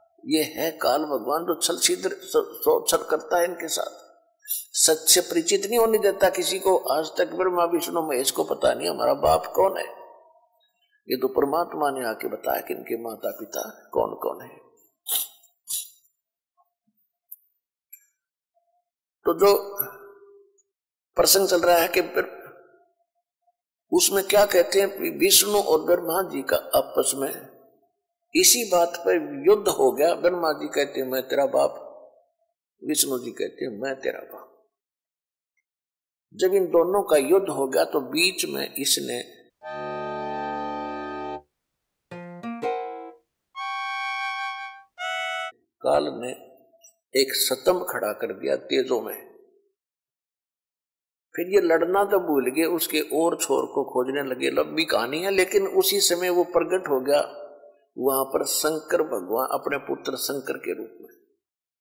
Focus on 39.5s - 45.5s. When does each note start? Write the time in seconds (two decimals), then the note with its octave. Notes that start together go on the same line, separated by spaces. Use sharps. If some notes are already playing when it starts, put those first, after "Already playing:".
39.64 D2 D#5 G5 A5
42.11 F3
42.43 A#3
42.62 E4 A#4 C5 F#5 G#5
43.57 G5 C#6
45.00 E5 F#5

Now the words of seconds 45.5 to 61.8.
काल ने एक सतम खड़ा कर दिया तेजों में। फिर ये लड़ना तो भूल गए, उसके और छोर को खोजने लगे। लंबी कहानी है, लेकिन उसी समय वो प्रकट हो गया। वहाँ पर शंकर भगवान, अपने पुत्र शंकर के रूप में।